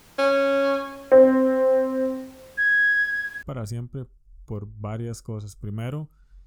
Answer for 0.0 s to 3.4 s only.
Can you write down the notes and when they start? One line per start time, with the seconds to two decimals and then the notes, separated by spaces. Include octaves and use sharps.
0.18 C#4
1.12 C4
2.57 G#6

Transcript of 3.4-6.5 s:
para siempre por varias cosas. Primero,